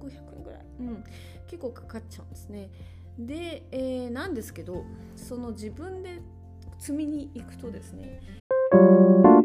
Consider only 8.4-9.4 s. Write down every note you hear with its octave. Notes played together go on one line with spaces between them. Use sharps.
C5
F#3 G3 F4 C#5
A3 A#3 D4 F4 F#4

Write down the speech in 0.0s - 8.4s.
500円ぐらい、うん、結構かかっちゃうんですね。で、えー、なんですけどその自分で積みに行くとですね、